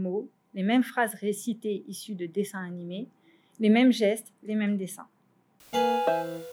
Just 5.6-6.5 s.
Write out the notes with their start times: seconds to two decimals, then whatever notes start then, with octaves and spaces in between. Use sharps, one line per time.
5.73 A#3 B4 F5 G#5
6.07 E3 C5 E5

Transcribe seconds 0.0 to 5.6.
mots, les mêmes phrases récitées issues de dessins animés, les mêmes gestes, les mêmes dessins.